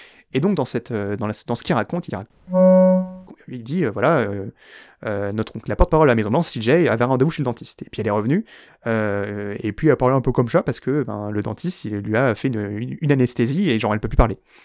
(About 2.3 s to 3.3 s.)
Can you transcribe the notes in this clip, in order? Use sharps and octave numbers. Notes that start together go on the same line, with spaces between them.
F#3